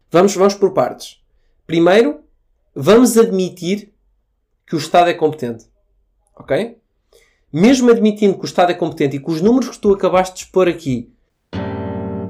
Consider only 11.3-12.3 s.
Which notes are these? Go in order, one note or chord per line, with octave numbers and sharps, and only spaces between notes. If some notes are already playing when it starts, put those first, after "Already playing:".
F#2 A2 C3 G3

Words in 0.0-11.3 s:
Vamos, vamos por partes. Primeiro, vamos admitir que o Estado é competente. Ok? Mesmo admitindo que o Estado é competente e que os números que tu acabaste de expor aqui